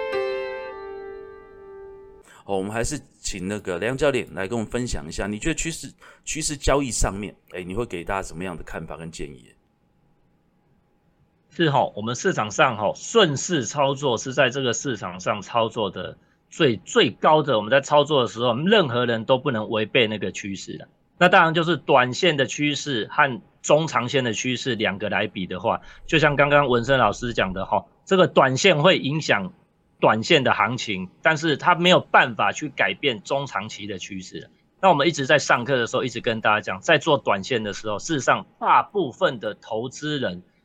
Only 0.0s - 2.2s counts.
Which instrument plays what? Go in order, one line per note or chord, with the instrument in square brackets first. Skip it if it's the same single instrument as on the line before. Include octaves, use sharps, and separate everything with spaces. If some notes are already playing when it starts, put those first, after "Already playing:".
Already playing: [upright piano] A4 [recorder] C5
[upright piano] G4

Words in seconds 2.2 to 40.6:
哦，我们还是请那个梁教练来跟我们分享一下，你觉得趋势趋势交易上面，哎，你会给大家什么样的看法跟建议？是哈，我们市场上哈顺势操作是在这个市场上操作的最最高的，我们在操作的时候，任何人都不能违背那个趋势的。那当然就是短线的趋势和中长线的趋势两个来比的话，就像刚刚文生老师讲的哈，这个短线会影响短线的行情，但是它没有办法去改变中长期的趋势。那我们一直在上课的时候，一直跟大家讲，在做短线的时候，事实上大部分的投资人